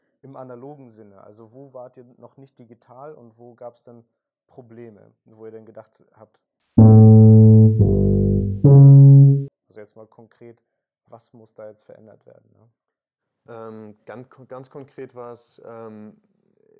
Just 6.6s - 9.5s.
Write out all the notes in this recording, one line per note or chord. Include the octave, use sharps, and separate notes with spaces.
A2
G1
C#3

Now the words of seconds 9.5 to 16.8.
also jetzt mal konkret, was muss da jetzt verändert werden? Ne? Ähm, ganz, ganz konkret war es ähm,